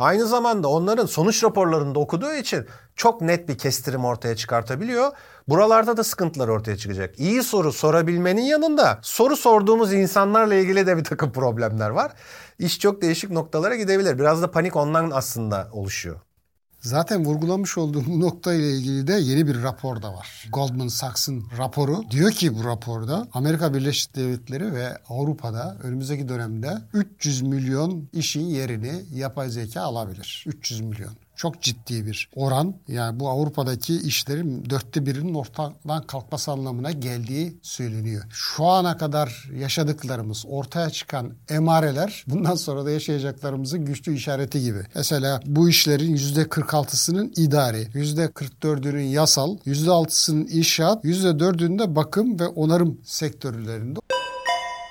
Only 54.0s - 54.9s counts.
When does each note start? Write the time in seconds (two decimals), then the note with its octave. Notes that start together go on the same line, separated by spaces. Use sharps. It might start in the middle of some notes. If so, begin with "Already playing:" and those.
54.10 C5 B5
54.46 F5 B5 A#6